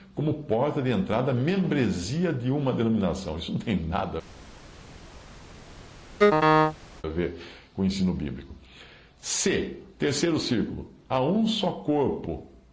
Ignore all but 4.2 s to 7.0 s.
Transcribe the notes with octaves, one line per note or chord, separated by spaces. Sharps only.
G#3
D#3
D#3